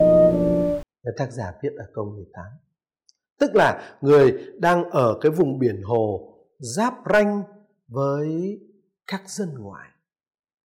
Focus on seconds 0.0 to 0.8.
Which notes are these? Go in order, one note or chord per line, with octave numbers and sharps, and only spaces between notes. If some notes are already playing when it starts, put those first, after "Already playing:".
Already playing: B1 A#2 F3 D#4 D#5
D4 D5